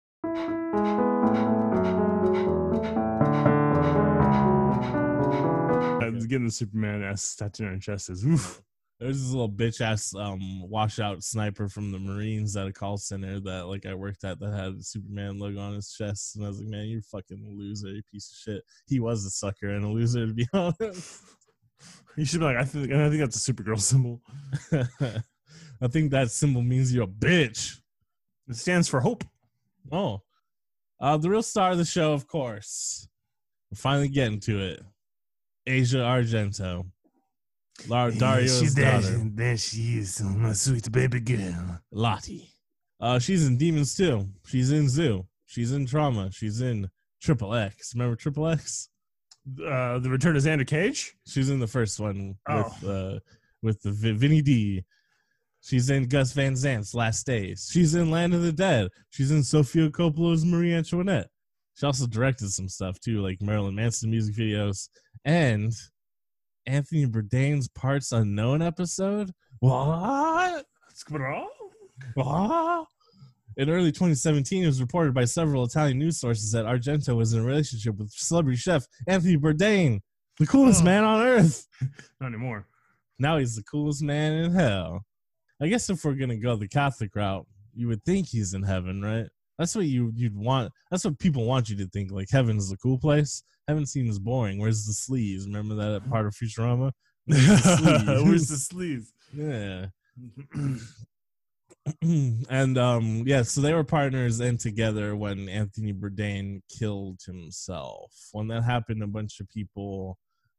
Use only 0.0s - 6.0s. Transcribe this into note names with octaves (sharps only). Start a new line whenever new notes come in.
E4
E4
G#3
B3
A2
A3
F#2
G#3
F#3
E2
A3
A2
D3
D3
E2
G#3
C#2
F#3
B2
D4
C#3
E3
B3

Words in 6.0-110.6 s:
sucker. getting the Superman S tattoo on your chest is oof. There's this little bitch ass um washout sniper from the Marines at a call center that like I worked at that had Superman logo on his chest, and I was like, man, you're fucking loser, you piece of shit. He was a sucker and a loser to be honest. You should be like, I think, I think that's a Supergirl symbol. I think that symbol means you're a bitch. It stands for hope. Oh, uh, the real star of the show, of course. We're finally getting to it. Asia Argento, Lar- Dario's daughter. There she is, my sweet baby girl. Lottie. Uh, she's in Demons too. She's in Zoo. She's in Trauma. She's in Triple X. Remember Triple X? Uh, the Return of Xander Cage. She's in the first one Oh. with uh, with the Vi- Vinny D. She's in Gus Van Sant's Last Days. She's in Land of the Dead. She's in Sofia Coppola's Marie Antoinette. She also directed some stuff too, like Marilyn Manson music videos and Anthony Bourdain's Parts Unknown episode. What? Ah. In early 2017, it was reported by several Italian news sources that Argento was in a relationship with celebrity chef Anthony Bourdain, the coolest Oh. man on earth. Not anymore. Now he's the coolest man in hell. I guess if we're gonna go the Catholic route, you would think he's in heaven, right? That's what you you'd want. That's what people want you to think. Like heaven's the cool place. Heaven seems boring. Where's the sleeves? Remember that part of Futurama? Where's the sleeves? Yeah. and um yeah so they were partners and together when anthony bourdain killed himself when that happened a bunch of people